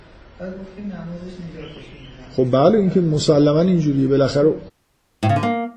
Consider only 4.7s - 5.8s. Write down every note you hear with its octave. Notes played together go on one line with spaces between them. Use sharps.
A2
C#3
D3
A#3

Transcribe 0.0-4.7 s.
بعد گفتیم نمازش نجاتش خب بله اینکه مسلما اینجوریه بالاخره